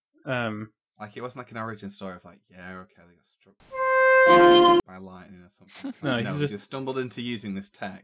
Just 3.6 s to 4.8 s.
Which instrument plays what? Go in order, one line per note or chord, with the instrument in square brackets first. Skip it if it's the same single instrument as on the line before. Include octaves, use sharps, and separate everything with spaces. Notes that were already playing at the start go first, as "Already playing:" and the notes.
[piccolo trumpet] C5
[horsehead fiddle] F4 [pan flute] C6